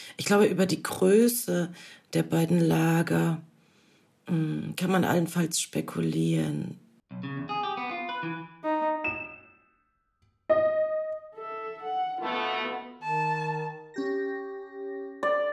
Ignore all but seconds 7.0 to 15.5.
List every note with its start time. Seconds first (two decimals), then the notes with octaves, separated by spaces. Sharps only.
7.11 B1
7.23 C#3
7.37 E2
7.49 G#4
7.63 G4
7.77 B3
7.91 F4
8.09 B4
8.23 E3
8.64 D#4
9.04 E7
10.49 D#5
11.35 A4 E5
11.83 F#5
12.21 B2 A3 B3 F4
13.02 D#3 A5
13.94 C#4 G4 A#6
15.23 D5